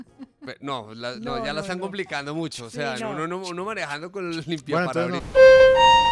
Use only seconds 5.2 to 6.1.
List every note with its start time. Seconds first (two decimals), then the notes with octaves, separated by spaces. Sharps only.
5.35 C5
5.77 A#5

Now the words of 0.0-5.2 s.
No, la- no, No, ya la están no. complicando mucho. O sea, Sí, no. uno, no- uno manejando con el Bueno, limpiaparabrisas.